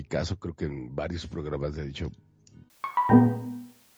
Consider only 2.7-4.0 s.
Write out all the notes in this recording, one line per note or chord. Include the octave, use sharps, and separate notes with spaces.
C#6
B5
A#2 G#3 B3 G5 A#5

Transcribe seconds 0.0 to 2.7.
caso creo que en varios programas he dicho,